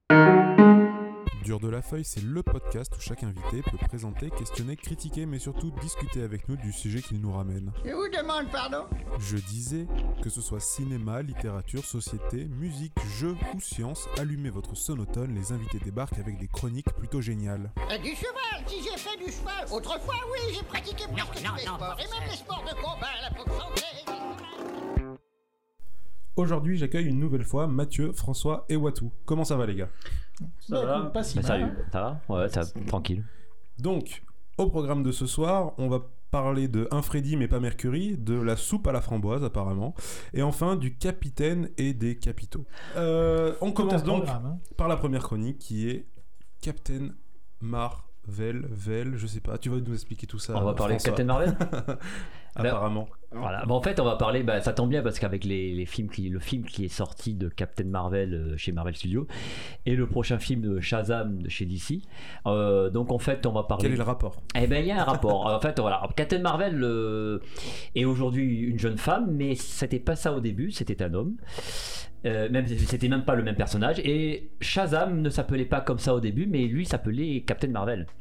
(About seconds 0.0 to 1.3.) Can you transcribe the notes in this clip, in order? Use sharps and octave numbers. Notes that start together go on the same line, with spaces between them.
D#3
F#3
G#3